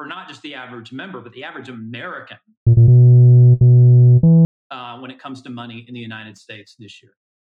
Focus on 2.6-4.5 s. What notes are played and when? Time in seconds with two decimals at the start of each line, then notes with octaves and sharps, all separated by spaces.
2.67 A#2
2.77 A#2
2.88 B2
3.61 B2
4.23 E3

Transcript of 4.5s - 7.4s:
uh, when it comes to money in the United States this year?